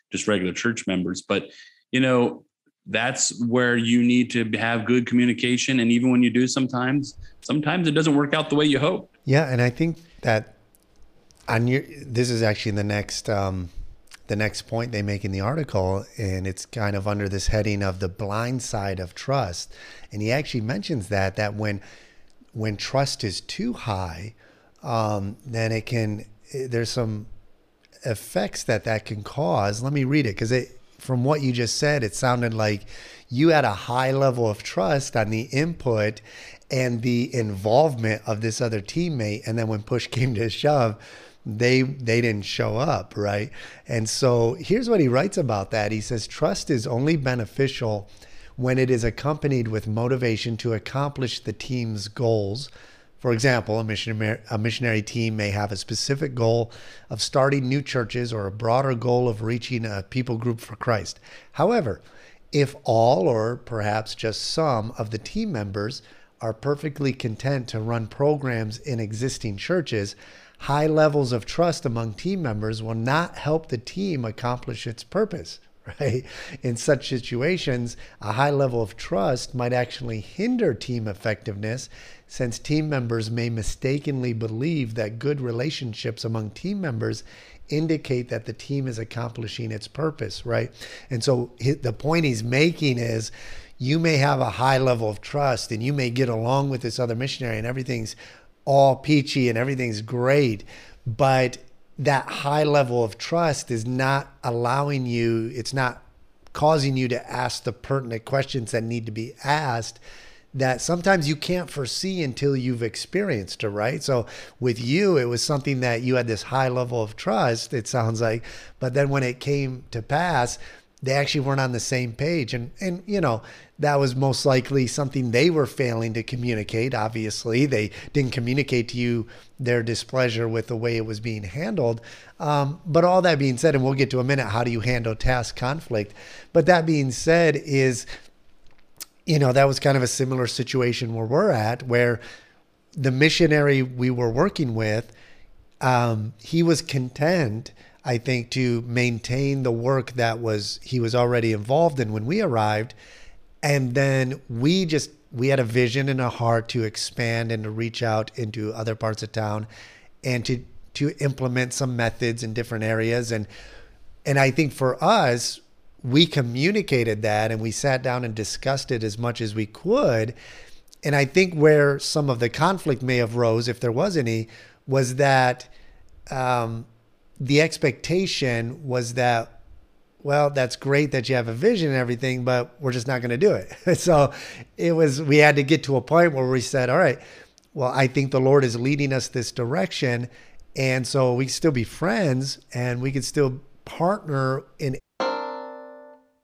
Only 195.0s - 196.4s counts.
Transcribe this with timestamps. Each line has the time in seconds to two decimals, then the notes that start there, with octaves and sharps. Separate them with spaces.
195.20 C4 D4 A#4